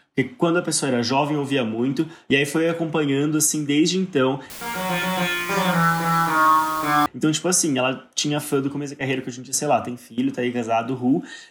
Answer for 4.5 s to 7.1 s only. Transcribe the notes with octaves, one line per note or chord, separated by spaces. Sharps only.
A#3
F#3
F3
F#3
F3
G3
F#3
F3
E3
E3
D#3
D3